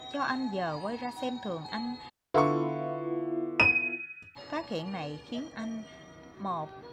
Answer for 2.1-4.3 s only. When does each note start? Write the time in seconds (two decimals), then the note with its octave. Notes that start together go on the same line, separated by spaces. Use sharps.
2.34 D3 B3 E4 F4 C#6
3.60 D#7